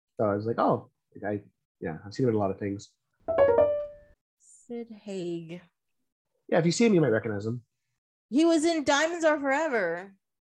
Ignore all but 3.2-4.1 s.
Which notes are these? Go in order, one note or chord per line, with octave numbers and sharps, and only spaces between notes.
E5
C#5
A#4
D5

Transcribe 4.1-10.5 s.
Sid Haig. Yeah, if you see him, you might recognize him. He was in Diamonds Are Forever.